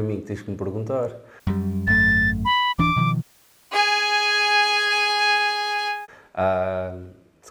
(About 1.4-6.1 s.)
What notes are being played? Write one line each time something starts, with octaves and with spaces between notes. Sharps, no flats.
F#2 G3
G#1 F#2 A3 A6
B5
D1 E3 D4 D6
B2 D#3 F3
G#4 G#5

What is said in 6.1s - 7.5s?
Ah, se